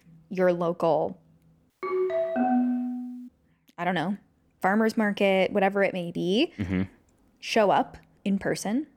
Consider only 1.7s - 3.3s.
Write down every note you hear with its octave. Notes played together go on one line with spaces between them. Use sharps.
F#4
E5
B3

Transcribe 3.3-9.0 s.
I don't know, farmers market, whatever it may be. Show up in person.